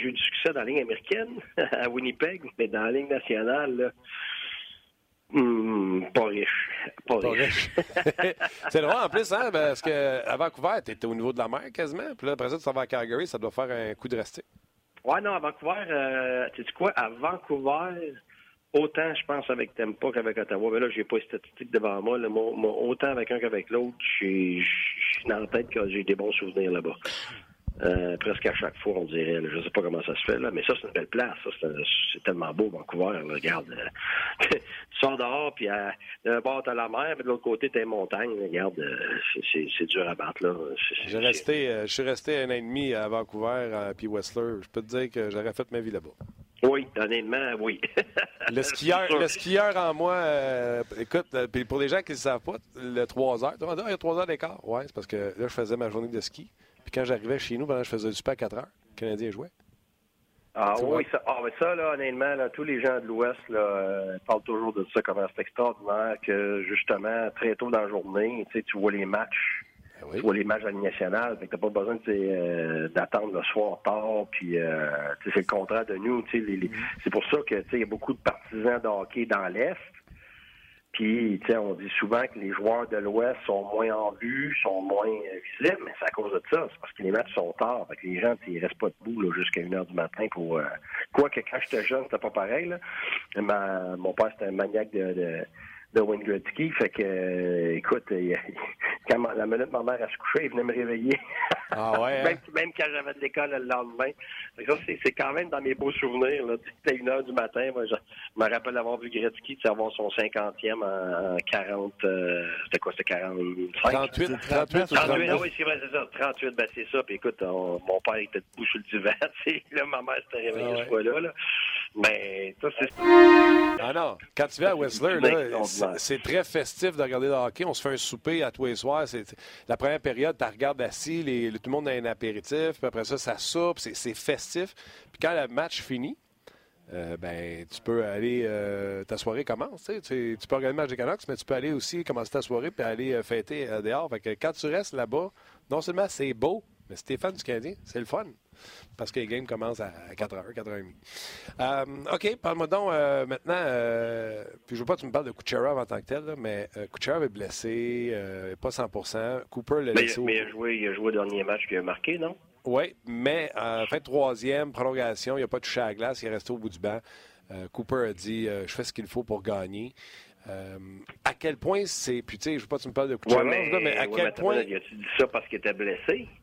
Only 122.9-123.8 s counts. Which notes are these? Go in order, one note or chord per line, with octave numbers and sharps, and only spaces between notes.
D#4 F4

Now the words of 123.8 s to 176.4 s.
Ah non, quand tu vas à Whistler, c'est très festif de regarder le hockey. On se fait un souper à tous les soirs. La première période, tu regardes assis, les, tout le monde a un apéritif, puis après ça, ça soupe, c'est festif. Puis quand le match finit, euh, ben, tu peux aller. Euh, ta soirée commence. Tu, tu peux regarder le match des Canucks, mais tu peux aller aussi commencer ta soirée puis aller euh, fêter dehors. Fait que quand tu restes là-bas, non seulement c'est beau, mais si t'es fan du Canadien, c'est le fun. Parce que les games commencent à 4h, 4h30. OK, parle-moi donc maintenant. puis je veux pas que tu me parles de Kucherov en tant que tel, mais Kucherov est blessé, pas 100% Cooper l'a laissé. Mais il a, joué, il a joué le dernier match qu'il a marqué, non? Oui, mais fin de troisième, prolongation, il n'a pas touché à la glace, il est resté au bout du banc. Euh, Cooper a dit euh, Je fais ce qu'il faut pour gagner. Euh, à quel point c'est. Puis, tu sais, je ne veux pas que tu me parles de Kucherov, mais, mais, à quel point. Il a-tu dit ça parce qu'il était blessé?